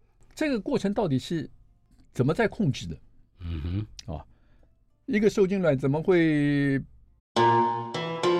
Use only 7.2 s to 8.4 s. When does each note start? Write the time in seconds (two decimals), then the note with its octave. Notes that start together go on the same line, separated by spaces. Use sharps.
7.36 A#2
7.94 E3
8.23 F3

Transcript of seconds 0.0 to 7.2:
这个过程到底是怎么在控制的？嗯哼，啊，一个受精卵怎么会？